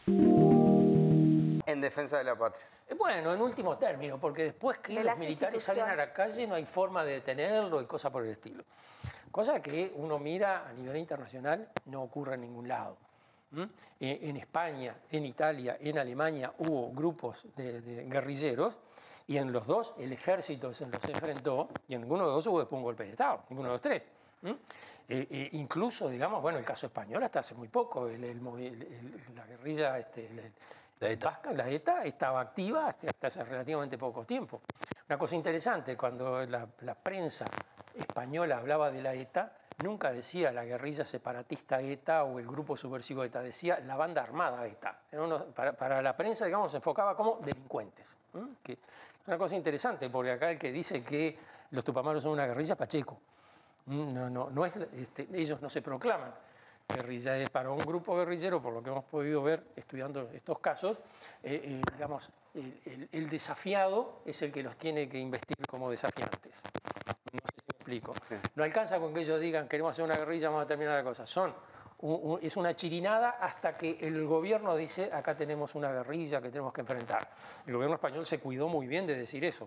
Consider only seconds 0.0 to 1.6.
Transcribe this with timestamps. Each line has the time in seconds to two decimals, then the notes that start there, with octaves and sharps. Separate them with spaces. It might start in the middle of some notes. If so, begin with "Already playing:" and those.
0.08 G3 F4
0.19 D#4
0.22 A#3 F4
0.30 D#4
0.37 D#3 G4
0.51 A#3 D#4
0.66 G3
0.80 A#3
0.95 D#3
1.11 D#3
1.24 A#3
1.39 D#3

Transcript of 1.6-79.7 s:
En defensa de la patria. Eh, Bueno, en último término, porque después que De los militares salen a la calle no hay forma de detenerlo y cosas por el estilo. Cosa que uno mira a nivel internacional no ocurre en ningún lado. Eh, En España, en Italia, en Alemania hubo grupos de, de guerrilleros y en los dos el ejército se los enfrentó y en ninguno de los dos hubo después un golpe de Estado, ninguno de los tres. ¿Mm? Eh, eh, incluso, digamos, bueno, el caso español hasta hace muy poco, el- el el- la guerrilla, este, La ETA. vasca, la ETA estaba activa hasta, hasta hace relativamente poco tiempo. Una cosa interesante, cuando la, la prensa española hablaba de la ETA, nunca decía la guerrilla separatista ETA o el grupo subversivo ETA, decía la banda armada ETA. Uno- para, la prensa, digamos, se enfocaba como delincuentes. Que es una cosa interesante, porque acá el que dice que los tupamaros son una guerrilla es Pacheco. No, no, no es, este, ellos no se proclaman guerrilla. Eh, Para un grupo guerrillero, por lo que hemos podido ver estudiando estos casos, eh, eh, digamos, el desafiado es el que los tiene que investir como desafiantes. No sé No alcanza con que ellos digan queremos hacer una guerrilla, vamos a terminar la cosa. Son un- un- es una chirinada hasta que el gobierno dice acá tenemos una guerrilla que tenemos que enfrentar. El gobierno español se cuidó muy bien de decir eso.